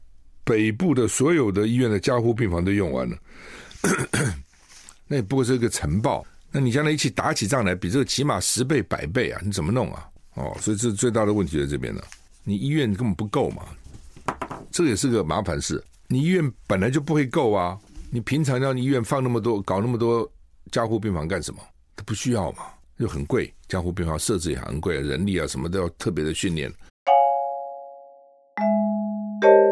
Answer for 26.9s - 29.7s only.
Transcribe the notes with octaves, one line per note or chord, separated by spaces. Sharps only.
C#5 F5 F#5 G#5
G#3 E5
G4 A#4 C5 C#5 D#5 A5